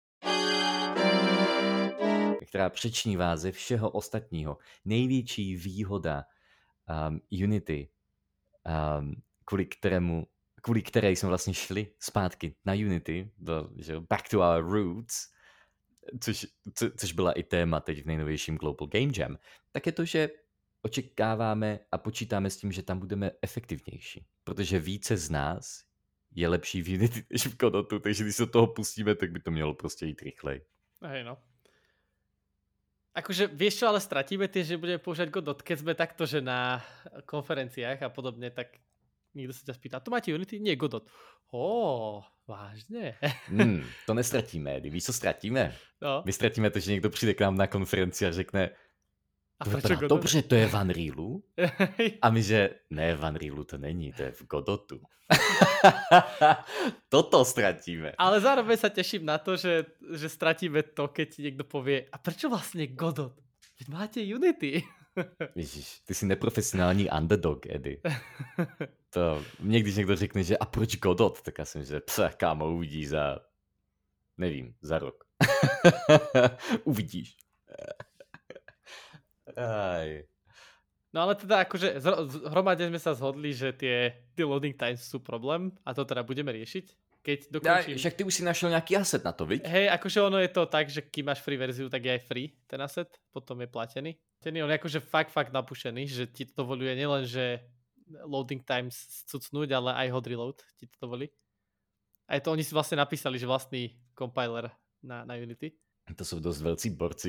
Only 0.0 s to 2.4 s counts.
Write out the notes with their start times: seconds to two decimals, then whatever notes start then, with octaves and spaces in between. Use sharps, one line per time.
0.25 F#3 D4 G#4 G6
0.95 F#3 G3 C4 E4 A#4 D5
1.58 G3
2.00 G#3 D4 E4 A#4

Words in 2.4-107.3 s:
která přečnívá ze všeho ostatního. Největší výhoda um, Unity, um, kvůli kterému kvůli které jsme vlastně šli zpátky na Unity, do, že, back to our roots, což, co, což byla i téma teď v nejnovějším Global Game Jam, tak je to, že očekáváme a počítáme s tím, že tam budeme efektivnější. Protože více z nás je lepší v Unity než v Godotu, takže když se toho pustíme, tak by to mělo prostě jít rychlej. Hej no. Akože vieš čo, ale stratíme tie, že budeme používať Godot, keď sme takto, že na konferenciách a podobne, tak niekto sa ťa spýta, to máte Unity? Nie, Godot. Ó, vážne? Hmm, to nestratíme. Víš, co ztratíme? No. My ztratíme to, že někdo přijde k nám na konferenci a řekne, A to vypadá dobře, to je v Unrealu. A my, že ne, v Unrealu to není, to je v Godotu. Toto ztratíme. ale zároveň sa teším na to, že, že stratíme to, keď ti niekto povie, a prečo vlastne Godot? Veď máte Unity. Ježíš, ty jsi neprofesionální underdog, Edy. To mě, když někdo řekne, že a proč Godot, tak já jsem, že pse, kámo, uvidíš za, nevím, za rok. Uvidíš. Aj. No ale teda akože hromadne sme sa zhodli, že tie, tie loading times sú problém a to teda budeme riešiť. Keď Ja, dokončím... však ty už si našel nějaký asset na to, viď? Hej, akože ono je to tak, že kým máš free verziu, tak je aj free ten asset, potom je platený. Ten on je akože fakt, fakt napušený, že ti to dovoluje nielen, že loading times cucnúť, ale aj hot reload ti to dovolí. A je to, oni si vlastne napísali, že vlastný compiler na, na Unity. To jsou dost velcí borci